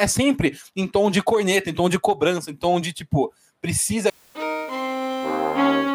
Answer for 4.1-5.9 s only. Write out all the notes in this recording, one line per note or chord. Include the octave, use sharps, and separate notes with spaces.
D#4 A#4
C4 C6
D#2
C#4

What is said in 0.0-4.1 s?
É sempre em tom de corneta, em tom de cobrança, em tom de tipo, precisa